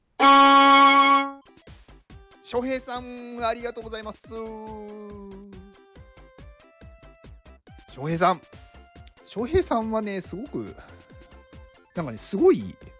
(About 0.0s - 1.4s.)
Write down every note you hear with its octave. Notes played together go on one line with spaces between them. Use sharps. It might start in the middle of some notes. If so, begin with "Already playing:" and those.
C#4 C#6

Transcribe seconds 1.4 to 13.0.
翔平さんありがとうございます。翔平さん。翔平さんはねすごくなんかねすごいい